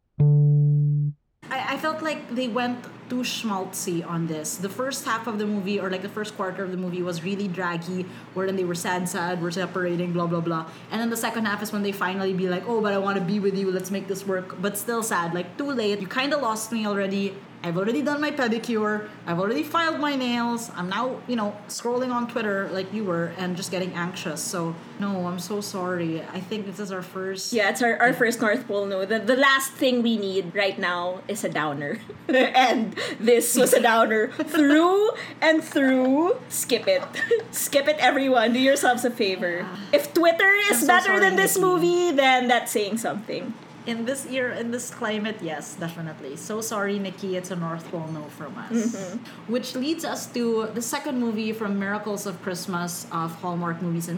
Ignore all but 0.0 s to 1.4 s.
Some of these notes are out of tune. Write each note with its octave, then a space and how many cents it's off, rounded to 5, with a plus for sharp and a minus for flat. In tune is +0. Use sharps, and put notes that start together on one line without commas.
D3 -5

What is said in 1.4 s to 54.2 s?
I, I felt like they went too schmaltzy on this. The first half of the movie, or like the first quarter of the movie, was really draggy, wherein they were sad, sad, we're separating, blah, blah, blah. And then the second half is when they finally be like, oh, but I want to be with you, let's make this work. But still sad, like too late. You kind of lost me already. I've already done my pedicure. I've already filed my nails. I'm now, you know, scrolling on Twitter like you were and just getting anxious. So, no, I'm so sorry. I think this is our first. Yeah, it's our, our first North Pole no. The, the last thing we need right now is a downer. and this was a downer through and through. Skip it. Skip it, everyone. Do yourselves a favor. If Twitter is so better than this movie, then that's saying something. In this year, in this climate, yes, definitely. So sorry, Nikki. It's a North Pole no from us. Mm-hmm. Which leads us to the second movie from Miracles of Christmas of Hallmark Movies and